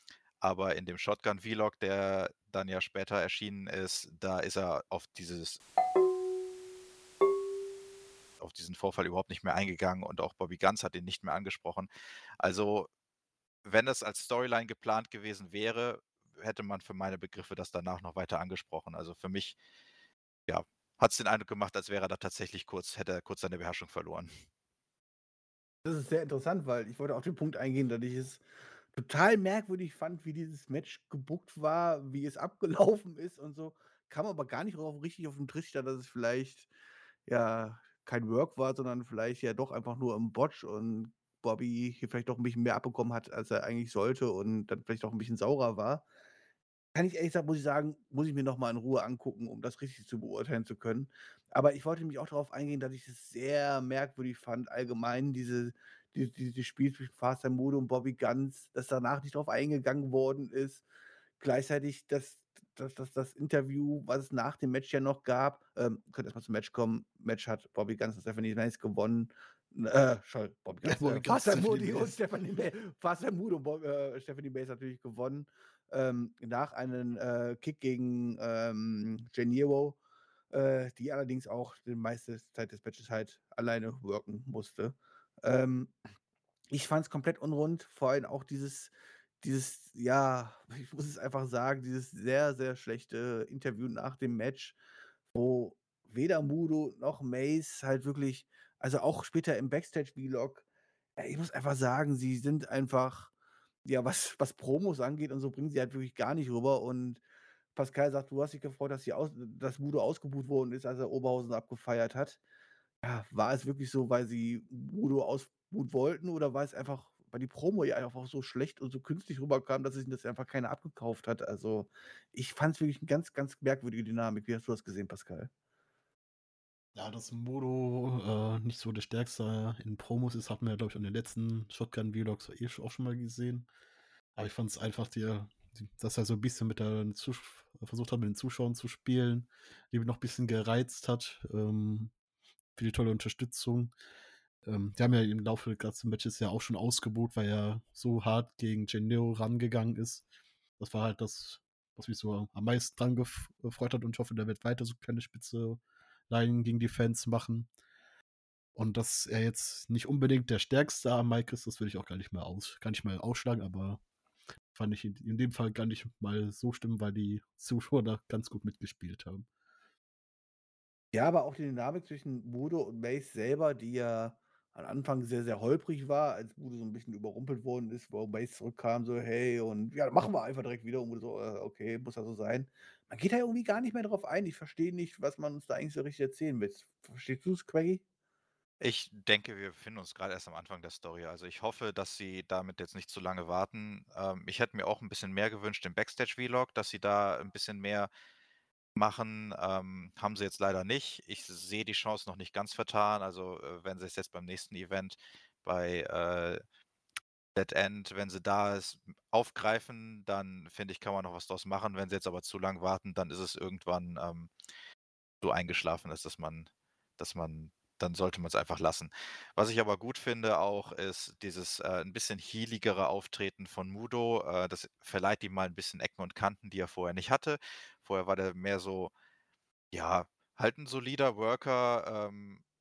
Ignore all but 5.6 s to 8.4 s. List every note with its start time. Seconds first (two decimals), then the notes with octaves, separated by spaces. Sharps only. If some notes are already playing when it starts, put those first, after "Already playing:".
5.78 F#5
5.96 F#4
7.21 G4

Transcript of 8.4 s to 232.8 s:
auf diesen Vorfall überhaupt nicht mehr eingegangen und auch Bobby Guns hat ihn nicht mehr angesprochen. Also, wenn das als Storyline geplant gewesen wäre, hätte man für meine Begriffe das danach noch weiter angesprochen. Also für mich, ja, hat es den Eindruck gemacht, als wäre er da tatsächlich kurz, hätte er kurz seine Beherrschung verloren. Das ist sehr interessant, weil ich wollte auf den Punkt eingehen, dass ich es total merkwürdig fand, wie dieses Match gebuckt war, wie es abgelaufen ist und so. Kam aber gar nicht richtig auf den Trichter, dass es vielleicht ja kein Work war, sondern vielleicht ja doch einfach nur im Botch und Bobby hier vielleicht doch ein bisschen mehr abbekommen hat, als er eigentlich sollte und dann vielleicht auch ein bisschen saurer war. Kann ich ehrlich sagen, muss ich sagen, muss ich mir noch mal in Ruhe angucken, um das richtig zu beurteilen zu können. Aber ich wollte nämlich auch darauf eingehen, dass ich es sehr merkwürdig fand, allgemein diese die dieses Spiel zwischen Faster Mudo und Bobby Guns, dass danach nicht drauf eingegangen worden ist. Gleichzeitig das das das das Interview, was es nach dem Match ja noch gab ähm, könnt erst mal zum Match kommen. Match hat Bobby Guns und Stephanie Mace gewonnen. Äh, Bobby Guns, Bobby äh, Guns, Faster Stephanie Moody und. Stephanie Ma Faster Mudo und Bob äh, Stephanie Mace natürlich gewonnen, ähm, nach einem, äh, Kick gegen, ähm, Geniero, äh, die allerdings auch die meiste Zeit des Matches halt alleine worken musste. Ähm, ich fand es komplett unrund, vor allem auch dieses dieses, ja, ich muss es einfach sagen, dieses sehr, sehr schlechte Interview nach dem Match, wo weder Mudo noch Mace halt wirklich also auch später im Backstage-Vlog, ich muss einfach sagen, sie sind einfach ja, was was Promos angeht und so, bringen sie halt wirklich gar nicht rüber und Pascal sagt, du hast dich gefreut, dass sie aus dass Mudo ausgebuht worden ist, als er Oberhausen abgefeiert hat. Ja, war es wirklich so, weil sie Mudo ausbuhen wollten oder war es einfach, weil die Promo ja einfach so schlecht und so künstlich rüberkam, dass sich das einfach keiner abgekauft hat? Also, ich fand es wirklich 'ne ganz, ganz merkwürdige Dynamik. Wie hast du das gesehen, Pascal? Ja, dass Modo, äh, nicht so der Stärkste in Promos ist, hatten wir ja, glaube ich, an den letzten Shotgun-Vlogs eh auch schon mal gesehen. Aber ich fand es einfach die dass er so 'n bisschen mit der Zusch versucht hat, mit den Zuschauern zu spielen, die noch 'n bisschen gereizt hat, ähm, für die tolle Unterstützung. Ähm, die haben ja im Laufe des ganzen Matches ja auch schon ausgebuht, weil er so hart gegen Gennaro rangegangen ist. Das war halt das, was mich so am meisten dran gef gefreut hat und ich hoffe, der wird weiter so kleine Spitzeleien gegen die Fans machen. Und dass er jetzt nicht unbedingt der Stärkste am Mic ist, das würde ich auch gar nicht mehr aus gar nicht mal ausschlagen, aber fand ich in dem Fall gar nicht mal so schlimm, weil die Zuschauer da ganz gut mitgespielt haben. Ja, aber auch die Dynamik zwischen Mudo und Mace selber, die ja am Anfang sehr, sehr holprig war, als Mudo so 'n bisschen überrumpelt worden ist, wo Mace zurückkam, so: „Hey, und ja, machen wir einfach direkt wieder.“ Und Mudo so: „Äh, okay, muss ja so sein.“ Man geht da irgendwie gar nicht mehr drauf ein. Ich verstehe nicht, was man uns da eigentlich so richtig erzählen will. Verstehst du's, Quaggy? Ich denke, wir befinden uns grade erst am Anfang der Story. Also, ich hoffe, dass sie damit jetzt nicht zu lange warten. Ähm, ich hätte mir auch 'n bisschen mehr gewünscht im Backstage-Vlog, dass sie da 'n bisschen mehr machen. Ähm, haben sie jetzt leider nicht. Ich sehe die Chance noch nicht ganz vertan. Also, äh, wenn sie es jetzt beim nächsten Event bei, äh, Dead End wenn sie da es aufgreifen, dann finde ich, kann man noch was draus machen. Wenn sie jetzt aber zu lang warten, dann ist es irgendwann, ähm, so eingeschlafen ist, dass man dass man dann sollte man's einfach lassen. Was ich aber gut finde auch, ist dieses, äh, 'n bisschen heeligere Auftreten von Mudo. Äh, das verleiht ihm mal 'n bisschen Ecken und Kanten, die er vorher nicht hatte. Vorher war der mehr so, ja, halt 'n solider Worker, ähm,